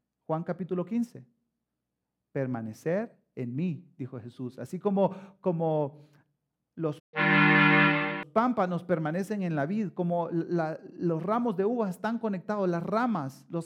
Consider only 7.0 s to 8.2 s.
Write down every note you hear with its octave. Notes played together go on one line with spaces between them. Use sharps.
D#3 G3 D4 F4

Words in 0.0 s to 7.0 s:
Juan capítulo 15. Permanecer en mí, dijo Jesús. Así como, como los